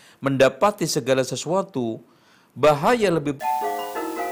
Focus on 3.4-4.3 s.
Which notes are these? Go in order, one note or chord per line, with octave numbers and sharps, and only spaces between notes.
D#5 F#5 A5
D#4 G#4 C5 F5 D6
C5 B5
D#4 E4 F#4 A#4 D#5 E6
F#4 A#4 C5 F5 G#5 D#6